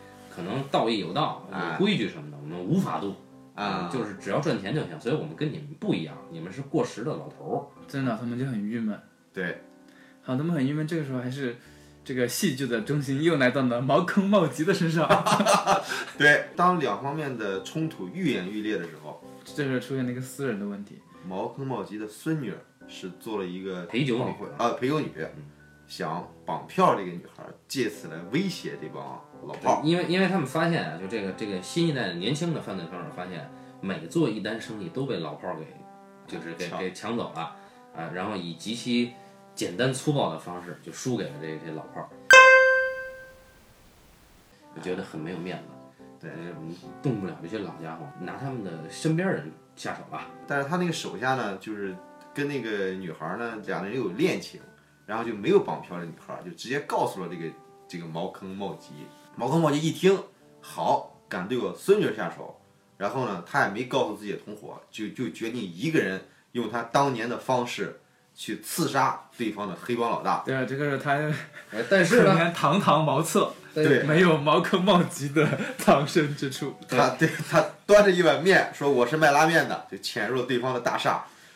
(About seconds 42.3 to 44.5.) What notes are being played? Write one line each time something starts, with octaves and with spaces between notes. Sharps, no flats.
C5 G6